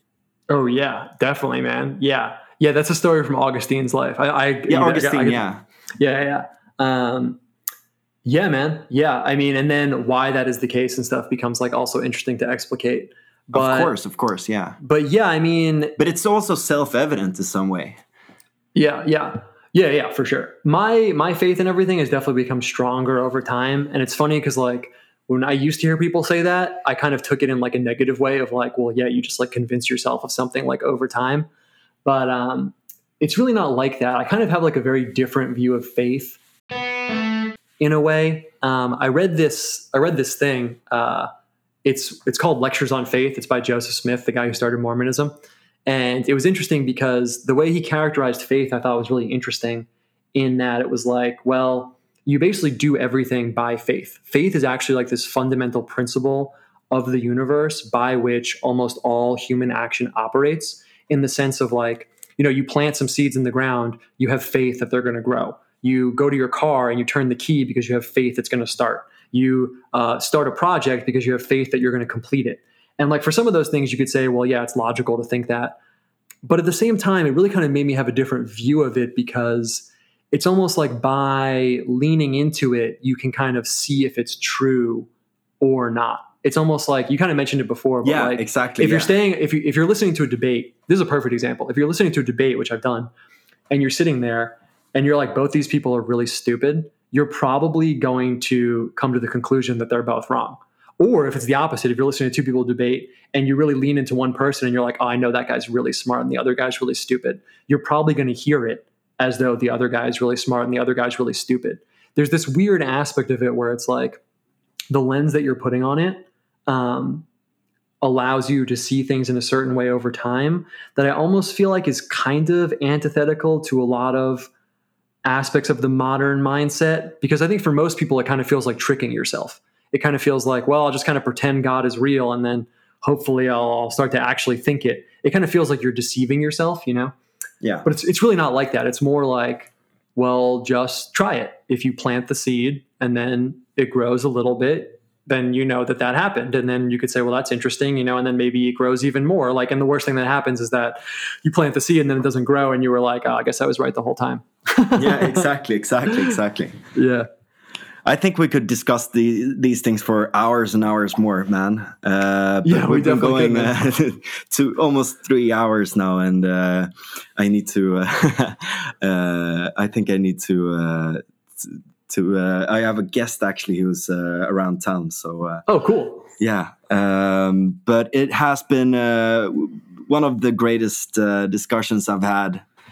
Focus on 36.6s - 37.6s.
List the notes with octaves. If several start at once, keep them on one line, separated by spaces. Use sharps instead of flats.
B3
A3